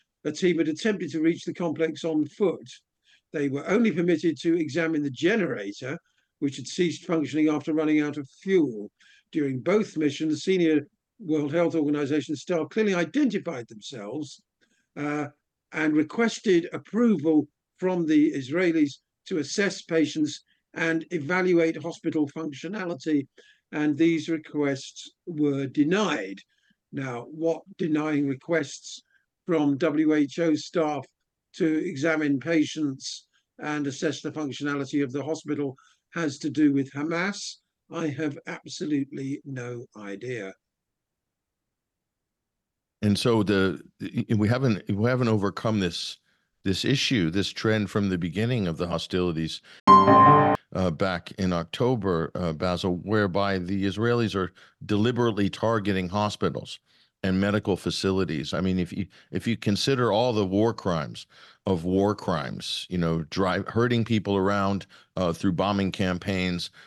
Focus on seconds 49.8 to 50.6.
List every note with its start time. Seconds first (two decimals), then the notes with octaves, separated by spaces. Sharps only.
49.87 G2 C6
50.07 A1
50.26 D3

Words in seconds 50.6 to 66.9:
uh, back in October, uh, Basil, whereby the Israelis are deliberately targeting hospitals and medical facilities. I mean, if you if you consider all the war crimes of war crimes, you know, drive hurting people around uh, through bombing campaigns,